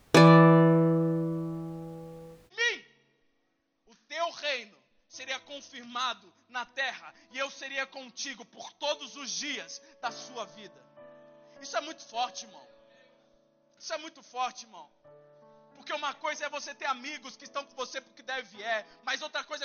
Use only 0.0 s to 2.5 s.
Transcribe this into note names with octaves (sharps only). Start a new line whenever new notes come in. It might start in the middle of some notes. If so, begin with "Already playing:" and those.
E3 D5